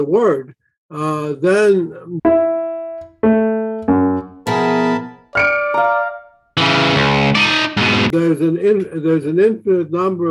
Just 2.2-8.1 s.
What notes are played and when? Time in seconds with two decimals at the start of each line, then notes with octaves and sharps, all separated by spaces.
2.25 E4
3.23 A3
3.88 F#2
4.47 B2 F3 E4 G#4 A#4 A5 B5
5.35 D5 F6 C#7 D7
5.74 F5 A#5
6.57 C#3 E3
6.95 C#2
7.35 D#4 D5
7.77 G#2 B2